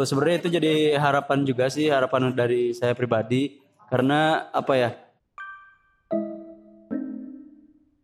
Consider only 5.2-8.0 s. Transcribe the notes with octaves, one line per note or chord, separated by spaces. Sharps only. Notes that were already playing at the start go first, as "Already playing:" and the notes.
D6 G6
G#3 E4 D#5 E5
A3 C4 D4 D#4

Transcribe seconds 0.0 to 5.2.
Sebenarnya itu jadi harapan juga sih, harapan dari saya pribadi. Karena apa ya?